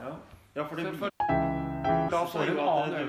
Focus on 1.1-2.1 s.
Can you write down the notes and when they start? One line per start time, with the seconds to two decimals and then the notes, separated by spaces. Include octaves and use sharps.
1.20 G#5
1.29 C#2 C#3 E3 E5 G5
1.84 C#3 E3 E5 G5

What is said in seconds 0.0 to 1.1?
Ja. ja, for det Så- for